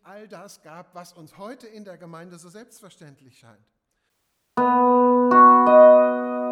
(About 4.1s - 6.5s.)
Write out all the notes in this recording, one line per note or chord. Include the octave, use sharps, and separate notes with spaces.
B3
F#4
D#5